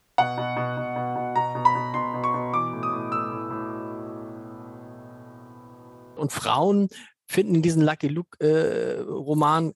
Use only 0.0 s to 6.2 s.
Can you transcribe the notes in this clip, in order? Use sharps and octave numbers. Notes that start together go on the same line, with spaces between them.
B2 F#5
B2
B2
B2
B2
B2
B2 A#5
B2
B5
B2
B2 C6
B2
C#6
B2
E3 D6
A2
D#6
A2
A2 E6
A2
A2